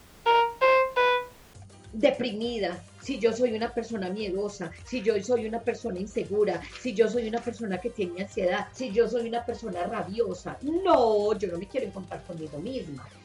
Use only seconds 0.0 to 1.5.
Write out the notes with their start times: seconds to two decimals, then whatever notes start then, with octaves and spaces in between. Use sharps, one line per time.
0.26 A#4
0.62 C5
0.96 B4